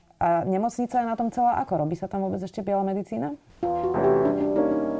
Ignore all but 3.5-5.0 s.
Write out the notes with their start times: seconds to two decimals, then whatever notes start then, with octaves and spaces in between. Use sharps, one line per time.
3.63 E2 F4
3.84 F#4
3.94 C3 E3 A3 C#4
4.04 G4
4.25 G3 D4
4.41 D4
4.56 A#3 C#4 D#4
4.71 D#4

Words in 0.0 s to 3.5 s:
a nemocnica je na tom celá ako? Robí sa tam vôbec ešte biela medicína?